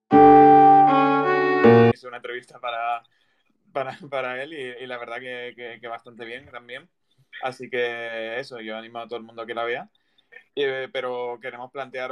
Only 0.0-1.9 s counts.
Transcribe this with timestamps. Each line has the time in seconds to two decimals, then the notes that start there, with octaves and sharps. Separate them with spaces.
0.11 D3 G4
0.88 C#4
1.25 F#4
1.64 A#2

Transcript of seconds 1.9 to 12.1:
hice una entrevista para, para, para él y, y la verdad que, que- que bastante bien también. Así que eso, yo animo a todo el mundo a que la vea. Eh, pero queremos plantear